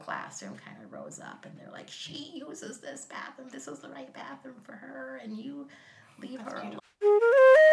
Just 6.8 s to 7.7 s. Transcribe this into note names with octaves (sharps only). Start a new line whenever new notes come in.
G#4
A#4
C#5
C5
D#5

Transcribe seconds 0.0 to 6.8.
classroom kind of rose up and they're like she uses this bathroom. This is the right bathroom for her and you leave her beautiful,